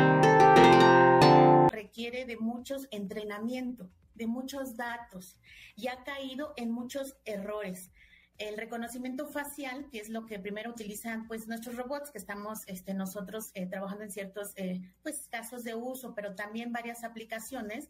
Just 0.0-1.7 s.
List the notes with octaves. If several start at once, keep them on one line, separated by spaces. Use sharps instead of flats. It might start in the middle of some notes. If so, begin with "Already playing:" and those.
Already playing: C3 D#3 G3 A#3 C4
A4
G4
C3 F3 A3 A#4
C5
D5
A#5
D3 F3 C4 A5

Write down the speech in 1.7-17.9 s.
requiere de muchos entrenamiento, de muchos datos, y ha caído en muchos errores el reconocimiento facial, que es lo que primero utilizan pues nuestros robots, que estamos este, nosotros eh, trabajando en ciertos eh, pues casos de uso, pero también varias aplicaciones,